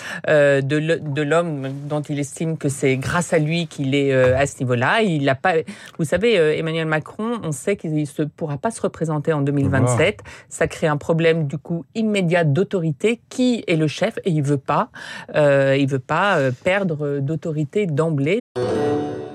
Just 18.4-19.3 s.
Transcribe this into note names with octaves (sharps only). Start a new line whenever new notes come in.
B2
G#2
A2
D3